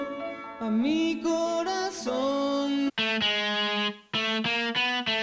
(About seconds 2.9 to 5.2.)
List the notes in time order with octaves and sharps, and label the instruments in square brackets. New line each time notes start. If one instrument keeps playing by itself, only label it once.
[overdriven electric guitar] A3
G#3
A3
A#3
B3
A3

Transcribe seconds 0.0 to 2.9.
a mi corazón.